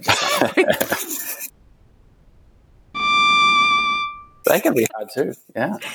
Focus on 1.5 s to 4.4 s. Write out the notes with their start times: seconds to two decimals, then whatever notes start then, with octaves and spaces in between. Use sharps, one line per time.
3.00 D6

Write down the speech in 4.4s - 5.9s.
they can be hard too. Yeah.